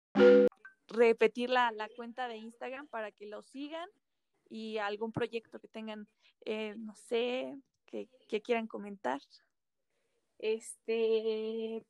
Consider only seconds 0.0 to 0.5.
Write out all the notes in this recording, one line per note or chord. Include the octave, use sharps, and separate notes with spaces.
G#3 C#4 F#4 B4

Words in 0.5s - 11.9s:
repetir la, la, cuenta de Instagram para que lo sigan y algún proyecto que tengan, eh, no sé, que, que, quieran comentar. Este,